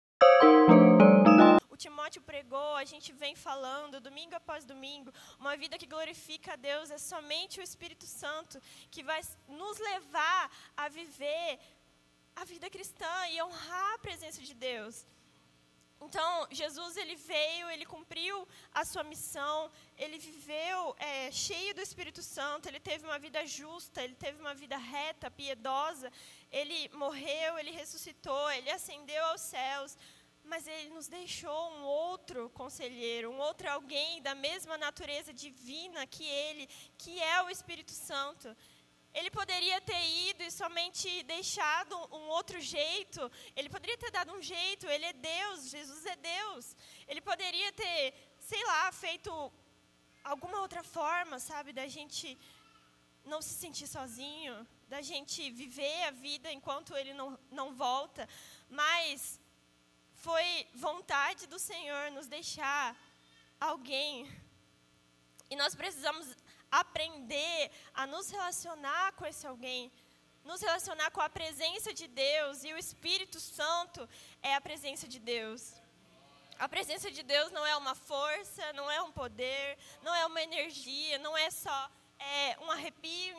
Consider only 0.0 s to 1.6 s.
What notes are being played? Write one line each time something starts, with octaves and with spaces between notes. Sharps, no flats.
C5 C#5 F5 D#6 E6 G#6
D#4 A#4 F#5 C6
F3 A3 D4 C5 C#5
G3 C#5 D5
A3 D#4 D#6 E7
F4 D#5 G5 G#5 C6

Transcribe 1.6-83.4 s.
O Timóteo pregou, a gente vem falando domingo após domingo. Uma vida que glorifica a Deus é somente o Espírito Santo que vai nos levar a viver a vida cristã e honrar a presença de Deus. Então, Jesus ele veio, ele cumpriu a sua missão, ele viveu é, cheio do Espírito Santo, ele teve uma vida justa, ele teve uma vida reta, piedosa, ele morreu, ele ressuscitou, ele ascendeu aos céus, mas ele nos deixou um outro conselheiro, um outro alguém da mesma natureza divina que ele, que é o Espírito Santo. Ele poderia ter ido e somente deixado um outro jeito. Ele poderia ter dado um jeito. Ele é Deus. Jesus é Deus. Ele poderia ter, sei lá, feito alguma outra forma, sabe, da gente não se sentir sozinho, da gente viver a vida enquanto ele não, não volta. Mas foi vontade do Senhor nos deixar alguém. E nós precisamos aprender a nos relacionar com esse alguém, nos relacionar com a presença de Deus, e o Espírito Santo é a presença de Deus. A presença de Deus não é uma força, não é um poder, não é uma energia, não é só é, um arrepio